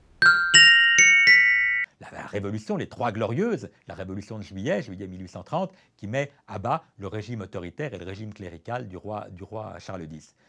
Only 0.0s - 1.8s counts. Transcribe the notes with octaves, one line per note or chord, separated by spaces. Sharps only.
F6 G6
A#6 F7 F#7
C#7
B6